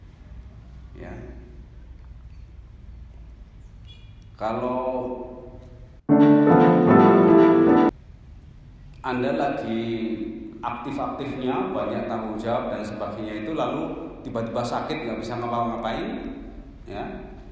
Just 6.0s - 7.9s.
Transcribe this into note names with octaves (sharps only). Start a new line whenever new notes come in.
D3 A3 D4
F3 B3 F4 A4
A2 G3 B3 F4 A4
E3 A3 E4 G4
E3 B3 D4 A4